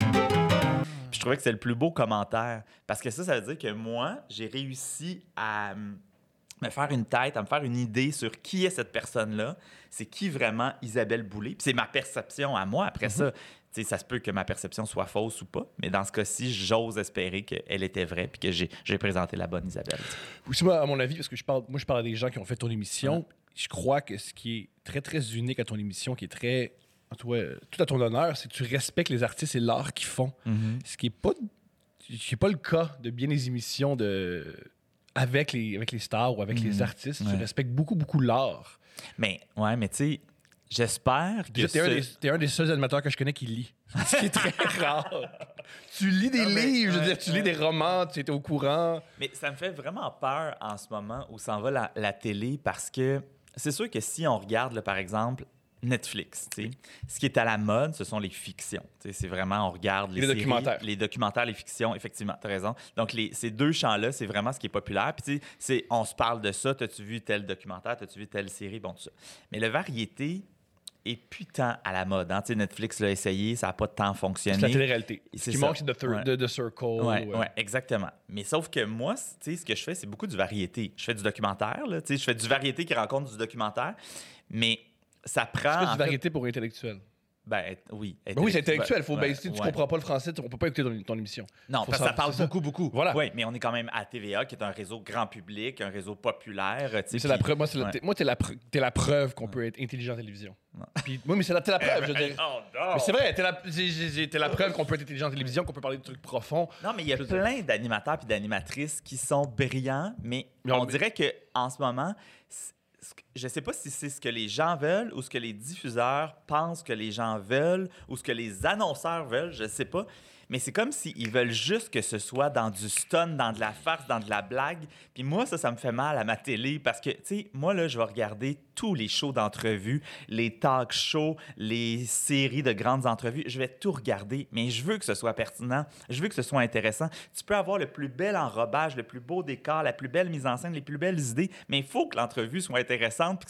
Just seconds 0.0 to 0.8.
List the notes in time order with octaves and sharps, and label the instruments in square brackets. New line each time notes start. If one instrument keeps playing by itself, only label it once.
[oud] A2 C3
C4 G4 A4
E3 G#4
F3 D4 D#4
C3 D#3